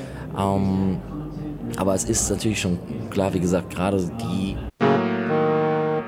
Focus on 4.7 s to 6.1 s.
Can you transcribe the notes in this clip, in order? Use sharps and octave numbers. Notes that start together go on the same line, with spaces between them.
A2 C#3 F#3 A#3
D#3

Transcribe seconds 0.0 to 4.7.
Ähm, aber es ist natürlich schon klar, wie gesagt, gerade die,